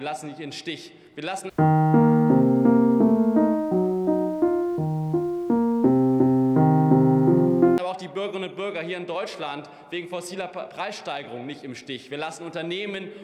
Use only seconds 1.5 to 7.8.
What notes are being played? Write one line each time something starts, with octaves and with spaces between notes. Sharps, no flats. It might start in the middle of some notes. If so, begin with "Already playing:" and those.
D#3
A#3
C3
A#3
A3
D#4
F#3
D#4
F4
D#3
F4
A#3
C3
C3
D#3
C3
F3
F4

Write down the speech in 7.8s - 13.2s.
aber auch die Bürgerinnen und Bürger hier in Deutschland wegen fossiler Preissteigerung nicht im Stich. Wir lassen Unternehmen